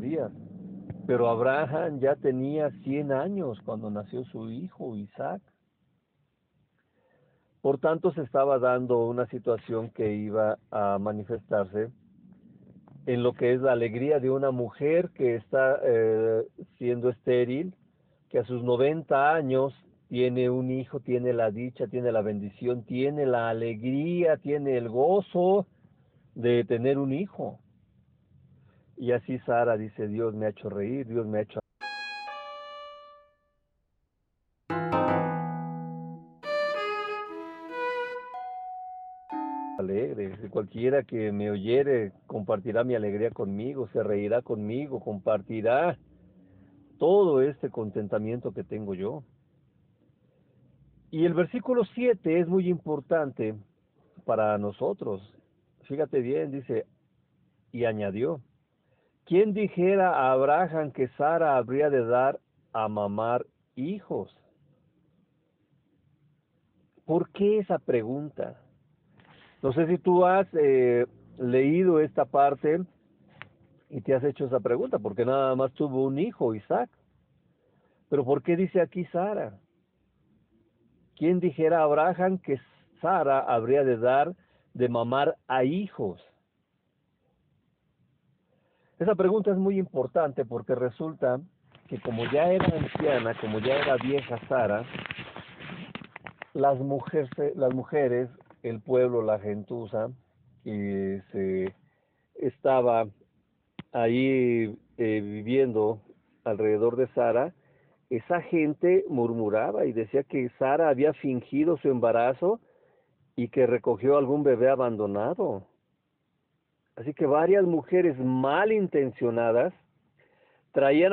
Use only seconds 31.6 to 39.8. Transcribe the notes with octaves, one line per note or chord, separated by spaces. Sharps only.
G#5
D5
E3 F4
C4 D#4 A4
E3 B3
D5
G#4
E4
B4
F#5
C#4 D#4 F#5 A5